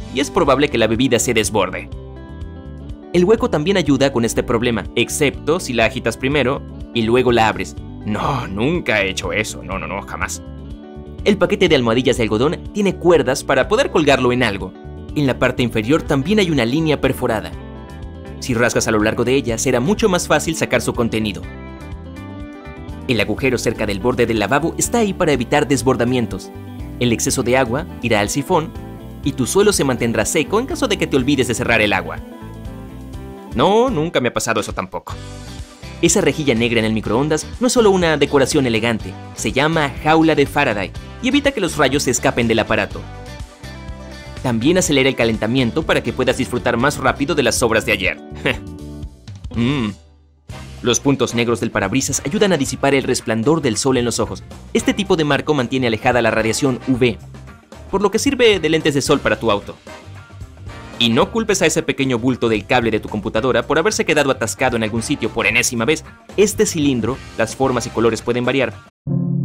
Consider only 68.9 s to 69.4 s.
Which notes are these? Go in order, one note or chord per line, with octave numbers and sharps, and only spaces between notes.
C#3 F3 C4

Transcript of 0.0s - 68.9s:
y es probable que la bebida se desborde. El hueco también ayuda con este problema, excepto si la agitas primero y luego la abres. No, nunca he hecho eso, no, no, no, jamás. El paquete de almohadillas de algodón tiene cuerdas para poder colgarlo en algo. En la parte inferior también hay una línea perforada. Si rasgas a lo largo de ella, será mucho más fácil sacar su contenido. El agujero cerca del borde del lavabo está ahí para evitar desbordamientos. El exceso de agua irá al sifón y tu suelo se mantendrá seco en caso de que te olvides de cerrar el agua. No, nunca me ha pasado eso tampoco. Esa rejilla negra en el microondas no es solo una decoración elegante, se llama jaula de Faraday y evita que los rayos se escapen del aparato. También acelera el calentamiento para que puedas disfrutar más rápido de las sobras de ayer. Mmm, los puntos negros del parabrisas ayudan a disipar el resplandor del sol en los ojos. Este tipo de marco mantiene alejada la radiación UV, por lo que sirve de lentes de sol para tu auto. Y no culpes a ese pequeño bulto del cable de tu computadora por haberse quedado atascado en algún sitio por enésima vez. Este cilindro, las formas y colores pueden variar,